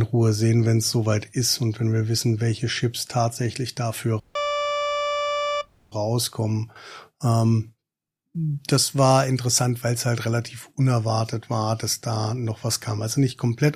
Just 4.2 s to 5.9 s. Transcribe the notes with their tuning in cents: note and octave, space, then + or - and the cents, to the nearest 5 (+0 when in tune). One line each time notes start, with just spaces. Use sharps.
D5 -10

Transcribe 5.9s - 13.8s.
rauskommen. Ähm, das war interessant, weil es halt relativ unerwartet war, dass da noch was kam. Also nicht komplett